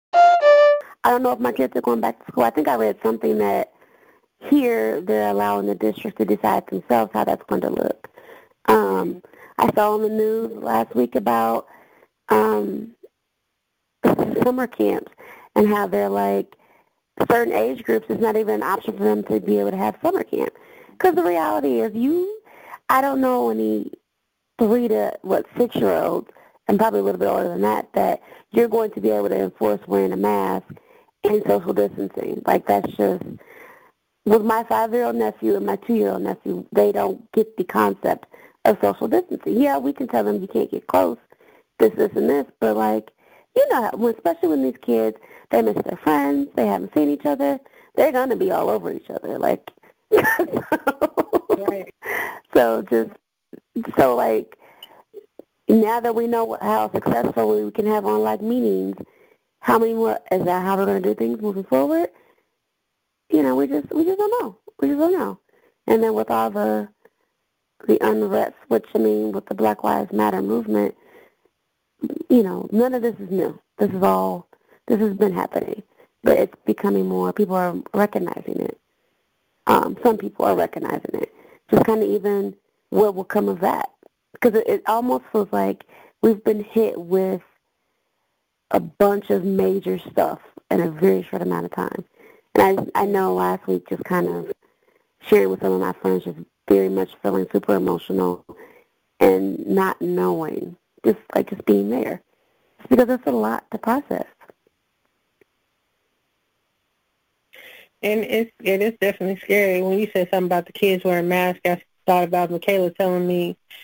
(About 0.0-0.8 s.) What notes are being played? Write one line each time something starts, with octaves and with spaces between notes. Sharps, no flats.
F5
D5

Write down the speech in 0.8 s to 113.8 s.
I don't know if my kids are going back to school. I think I read something that here they're allowing the district to decide themselves how that's going to look. Um, I saw on the news last week about um, summer camps and how they're like certain age groups is not even an option for them to be able to have summer camp. Because the reality is, you, I don't know any three to what six year olds, and probably a little bit older than that, that you're going to be able to enforce wearing a mask and social distancing. Like that's just with my five year old nephew and my two year old nephew, they don't get the concept of social distancing. Yeah, we can tell them you can't get close, this, this, and this, but like you know, especially when these kids they miss their friends, they haven't seen each other, they're gonna be all over each other. Like, so, Right. so just so like now that we know how successful we can have online meetings, how many more is that how we're going to do things moving forward? You know, we just we just don't know. We just don't know. And then with all the the unrest, which I mean, with the Black Lives Matter movement, you know, none of this is new. This is all this has been happening, but it's becoming more. People are recognizing it. Um, some people are recognizing it. Just kind of even what will come of that, because it, it almost feels like we've been hit with a bunch of major stuff in a very short amount of time. And I I know last week just kind of sharing with some of my friends just very much feeling super emotional and not knowing, just like just being there. Because it's a lot to process. And it's it is definitely scary. When you said something about the kids wearing masks, I thought about Michaela telling me